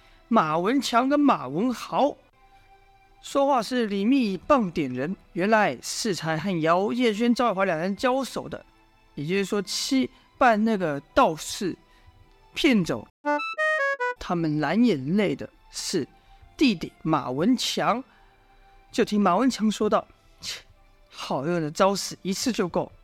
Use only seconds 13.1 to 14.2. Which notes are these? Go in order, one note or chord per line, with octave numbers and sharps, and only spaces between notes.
D4
E6
D#5
C#5
B4